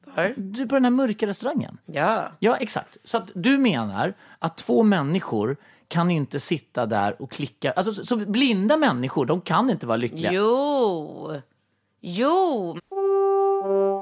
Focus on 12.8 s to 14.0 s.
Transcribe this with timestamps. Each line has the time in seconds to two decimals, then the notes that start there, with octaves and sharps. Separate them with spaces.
12.93 G4
13.62 G3